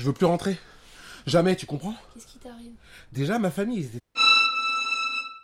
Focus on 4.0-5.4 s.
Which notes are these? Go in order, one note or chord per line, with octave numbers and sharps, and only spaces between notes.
E6
E6